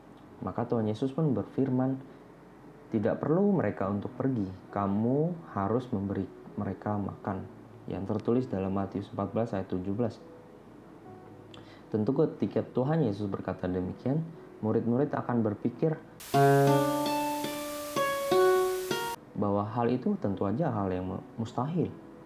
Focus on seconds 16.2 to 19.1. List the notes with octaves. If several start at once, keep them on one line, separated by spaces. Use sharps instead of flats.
C#3
D4
A5
D5
C#5
F#4
A#4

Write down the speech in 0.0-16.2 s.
Maka Tuhan Yesus pun berfirman, "Tidak perlu mereka untuk pergi, kamu harus memberi mereka makan." Yang tertulis dalam Matius 14 ayat 17. Tentu ketika Tuhan Yesus berkata demikian, murid-murid akan berpikir